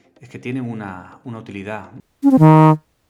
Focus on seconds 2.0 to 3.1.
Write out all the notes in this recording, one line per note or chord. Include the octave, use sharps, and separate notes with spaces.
C#4
C4
D#3